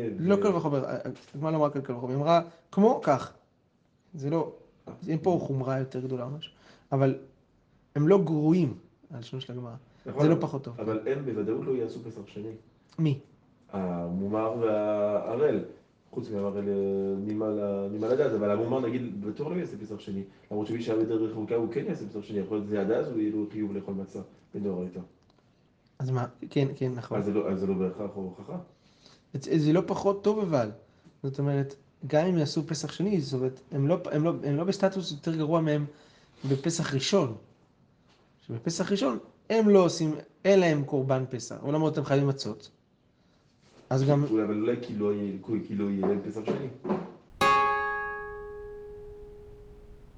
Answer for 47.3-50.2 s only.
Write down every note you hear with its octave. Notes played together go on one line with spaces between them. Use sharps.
G#4 C#5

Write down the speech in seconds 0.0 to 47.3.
לא קל וחומר, הגמרא לא אמרה קל וחומר, היא אמרה כמו כך. זה לא, אין פה חומרה יותר גדולה או משהו, אבל הם לא גרועים, הלשון של הגמרא. נכון, זה לא פחות טוב. אבל הם בוודאות לא יעשו פסח שני. מי? המומר והערל. חוץ מהערל נמעל הדעת, אבל המומר נגיד בטוח לא יעשה פסח שני. למרות שמי שהיה בדרך רחוקה הוא כן יעשה פסח שני, יכול להיות זה עד אז הוא יהיה לו חיוב לאכול מצה בדאורייתא. אז מה, כן, כן, נכון. אז זה לא- לא בהכרח הוכחה. זה לא פחות טוב אבל. זאת אומרת, גם אם יעשו פסח שני, זאת אומרת, הם לא, הם לא, הם לא בסטטוס יותר גרוע מהם בפסח ראשון. שבפסח ראשון הם לא עושים, אין להם קורבן פסח, אבל למרות הם חייבים מצות. אז גם, אבל אולי כי לא יהיה כי לא יהיה פסח שני.